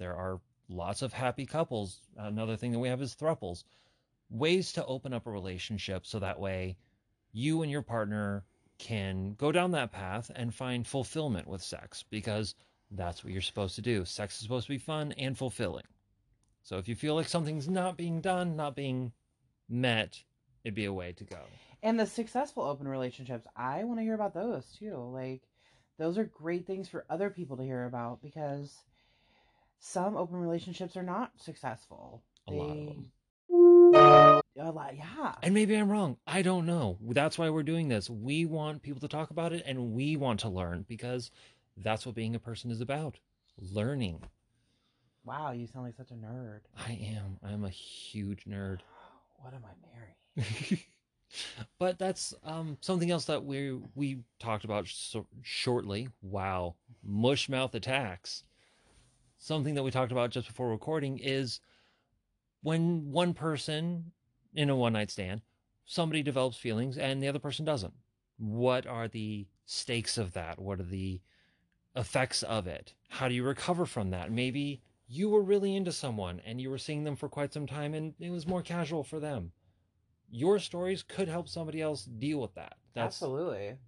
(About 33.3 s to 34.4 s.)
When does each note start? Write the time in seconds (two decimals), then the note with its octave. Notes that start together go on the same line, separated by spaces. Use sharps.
33.51 F4
33.94 D3 D#5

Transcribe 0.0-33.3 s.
There are lots of happy couples. Another thing that we have is thruples. Ways to open up a relationship so that way you and your partner can go down that path and find fulfillment with sex because that's what you're supposed to do. Sex is supposed to be fun and fulfilling. So if you feel like something's not being done, not being met, it'd be a way to go. And the successful open relationships, I want to hear about those too. Like, those are great things for other people to hear about because some open relationships are not successful. A lot of them.